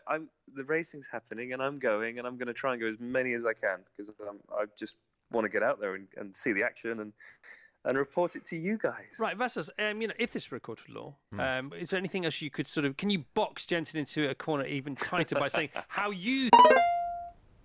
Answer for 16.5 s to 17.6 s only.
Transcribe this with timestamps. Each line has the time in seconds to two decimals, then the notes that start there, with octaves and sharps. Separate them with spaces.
16.53 A#5
16.59 B5
16.64 D#5
16.70 C5
16.76 F5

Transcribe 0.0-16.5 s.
I'm the racing's happening, and I'm going, and I'm gonna try and go as many as I can because um, I just want to get out there and, and see the action and and report it to you guys. right, Vassos. Um, you know, if this were a court of law, Hmm. um, is there anything else you could sort of? Can you box Jenson into a corner even tighter by saying how you